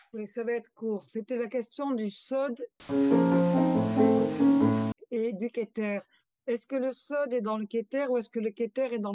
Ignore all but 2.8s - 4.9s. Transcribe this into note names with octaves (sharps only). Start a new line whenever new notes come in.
C#3
F3 A#3
F3
C4 D#4
A2
A3 C4
D#3
A#3 C#4
A2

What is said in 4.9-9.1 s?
et du keter. Est-ce que le sod est dans le keter ou est-ce que le keter est dans